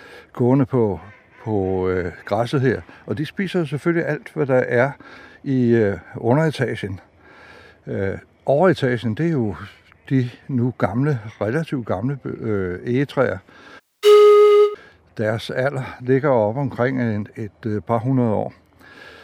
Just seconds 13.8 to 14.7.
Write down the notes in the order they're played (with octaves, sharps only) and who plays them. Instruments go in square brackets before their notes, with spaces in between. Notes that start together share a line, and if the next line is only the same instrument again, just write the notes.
[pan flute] G#4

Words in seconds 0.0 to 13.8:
gående på, på øh, græsset her. Og de spiser selvfølgelig alt, hvad der er i øh, underetagen. Overetagen, det er jo de nu gamle, relativt gamle øh, egetræer.